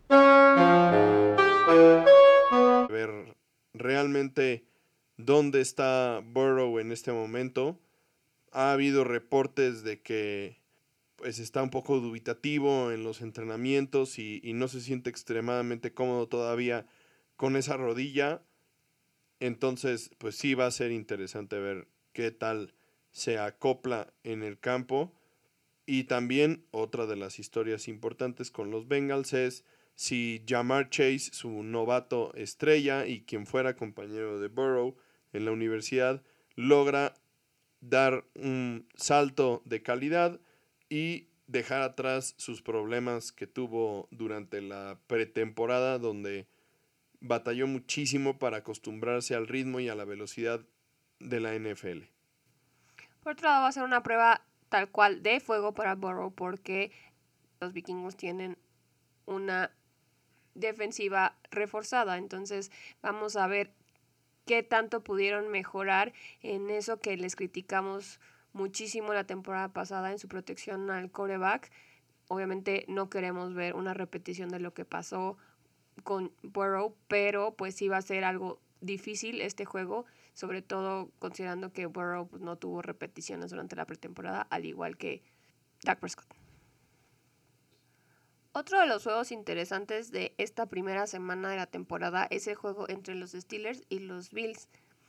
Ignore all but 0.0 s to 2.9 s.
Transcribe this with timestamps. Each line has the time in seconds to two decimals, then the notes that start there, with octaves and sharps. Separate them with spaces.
0.10 C#4
0.57 F3
0.91 G#2
1.38 G4
1.67 E3
2.06 C#5
2.52 B3